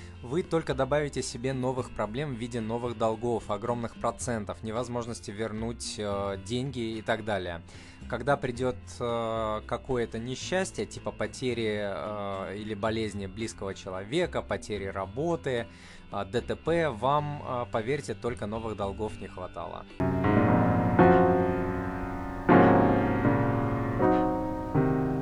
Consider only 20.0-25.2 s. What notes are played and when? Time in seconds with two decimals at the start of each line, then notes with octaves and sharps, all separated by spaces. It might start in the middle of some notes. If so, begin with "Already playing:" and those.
Already playing: F#2 C3 C#4
20.24 G#2
20.36 A#2
20.48 F2 G#2
20.99 F#2 F3 C4 F#4
22.49 G#2 C3 F3 A#3 C#4 F#4
23.24 A#2 C#3
23.99 F#3 C4 D#4 F#4
24.74 C3 D#3